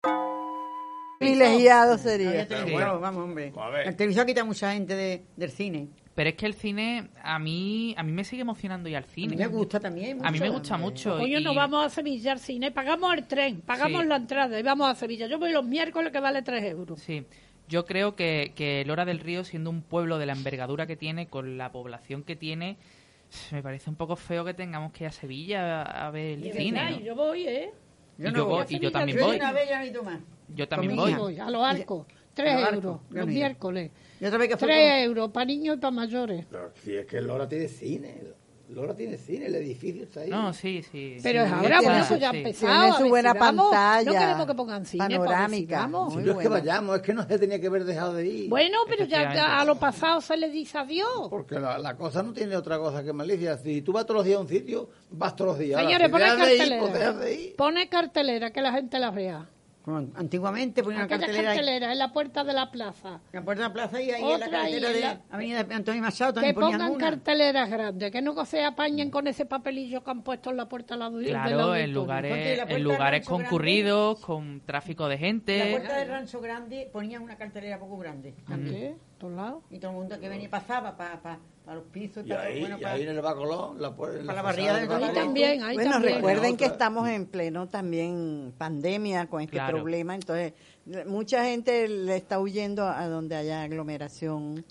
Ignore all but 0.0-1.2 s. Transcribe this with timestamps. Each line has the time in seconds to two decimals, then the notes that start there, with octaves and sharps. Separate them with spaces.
0.04 D#4 C5 F5 F#5 B5 D#6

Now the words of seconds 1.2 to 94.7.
privilegiados No había sería. televisor, Sí. vamos, hombre. El televisor quita mucha gente de- del cine. Pero es que el cine, a mí, a mí me sigue emocionando ir al A mí cine. me gusta también. A mí me gusta mucho. Coño, y- nos vamos a Sevilla al cine, pagamos el tren, pagamos Sí. la entrada y vamos a Sevilla. Yo voy los miércoles que vale 3 euros. Sí, yo creo que, que Lora del Río, siendo un pueblo de la envergadura que tiene, con la población que tiene, me parece un poco feo que tengamos que ir a Sevilla a, a ver Y el cine. verdad, ¿no? y yo voy, ¿eh? Y Yo yo no voy- voy. y yo también Yo voy. una vez ya no. Yo también voy. a los arcos. 3 A los euros arcos, los no miércoles. Y otra vez que fue 3 euros para niños y para mayores. Pero si es que Lora tiene cine. Lora tiene cine, el edificio está ahí. No, sí, sí. Pero Sí, es ahora, sí. pues ya Sí. empezado. Tiene a su ver si buena pantalla, No queremos que pongan cine. panorámica. Si no es que vayamos, es que no se tenía que haber dejado de ir. Bueno, pero ya, ya a lo pasado se le dice adiós. Porque la, la cosa no tiene otra cosa que malicia. Si tú vas todos los días a un sitio, vas todos los días. Ahora, Señores, si pone ir, cartelera. pues de ir. Pone cartelera, que la gente las vea. Como Antiguamente ponían una cartelera ahí. cartelera en la puerta de la plaza. En la puerta de la plaza y ahí en la Otra carretera en de la- Avenida Antonio Machado Que también ponían pongan una. carteleras grandes, que no se apañen con ese papelillo que han puesto en la puerta audi- del Claro, en auditorio. Ponte lugares, la en lugares Rancho Grande. concurridos, con tráfico de En la gente. puerta del Rancho Grande ponían una cartelera poco grande. ¿Qué? ¿Todos lados? Y todo el mundo que venía pasaba para los pisos. Y para- ahí, bueno, y para- ahí en el Bacolón, la, en Para la barriada del Ahí Bacolón. también, ahí Bueno, también. recuerden que estamos en pleno también pandemia con este Claro. problema, entonces mucha gente le está huyendo a donde haya aglomeración.